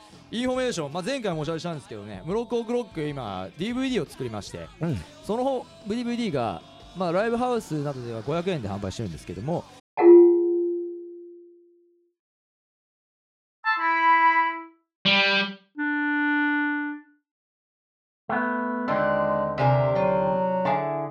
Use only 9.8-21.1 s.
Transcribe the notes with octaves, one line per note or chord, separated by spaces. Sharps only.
F4 G#4 A#4 F#5 G5 A5
A5 C6 E6
E4 B5
G3
D4
A3 B3
D#2 D3 G#3 C4 D4 F4
C3 D4 A#4 E5 G#5 A#5
F#3 F4 G5
D3 E4 G#4 A5